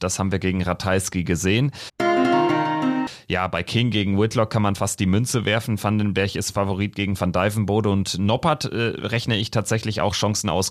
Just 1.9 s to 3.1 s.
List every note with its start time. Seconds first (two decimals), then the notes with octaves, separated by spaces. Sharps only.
2.00 G#3 F4
2.17 C4
2.25 F4
2.32 D#3
2.49 D#3 D#4
2.65 D#3
2.82 C4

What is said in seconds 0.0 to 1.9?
Das haben wir gegen Ratajski gesehen.